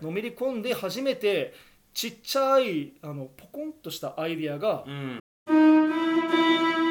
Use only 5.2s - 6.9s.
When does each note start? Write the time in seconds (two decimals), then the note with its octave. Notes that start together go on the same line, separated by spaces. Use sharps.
5.48 D#4
5.88 E4
6.29 E4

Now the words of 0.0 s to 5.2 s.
のめり込んで初めてちっちゃいあのポコンとしたアイディアがうん。